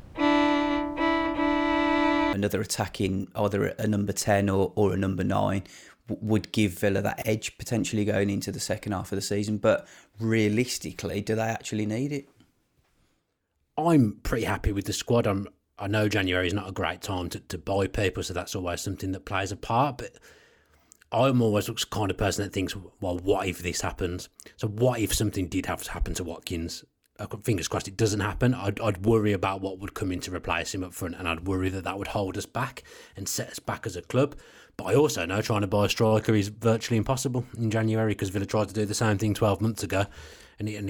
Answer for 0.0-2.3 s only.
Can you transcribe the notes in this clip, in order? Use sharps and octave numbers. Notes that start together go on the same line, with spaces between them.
D4 E4
D4 E4
D4 E4